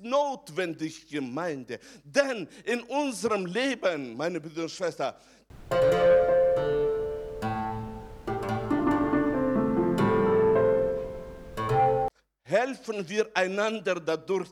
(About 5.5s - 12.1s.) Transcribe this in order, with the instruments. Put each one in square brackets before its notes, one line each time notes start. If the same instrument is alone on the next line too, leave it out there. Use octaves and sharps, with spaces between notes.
[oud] F3 [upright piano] C5
[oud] D3
F3
[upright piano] D5
C5
[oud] D3 [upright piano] A4
[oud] A2
[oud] A2 [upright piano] G4
[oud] G2
A2
[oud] A2 [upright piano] D4
[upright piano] F4
[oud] A2 [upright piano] D4
[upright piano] D4
C4
A3
F3
[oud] A2 [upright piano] G3
[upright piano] A4
C5
[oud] A2
[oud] C3 [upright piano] A4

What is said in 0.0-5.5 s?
notwendig Gemeinde. Denn in unserem Leben, meine Brüder und Schwestern,